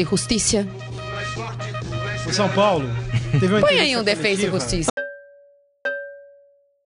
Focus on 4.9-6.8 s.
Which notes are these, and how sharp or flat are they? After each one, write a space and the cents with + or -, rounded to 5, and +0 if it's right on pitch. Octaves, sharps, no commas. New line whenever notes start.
C#5 +45
C#5 +35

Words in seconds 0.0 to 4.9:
e Justiça. O São Paulo teve uma Põe aí um defesa e justiça.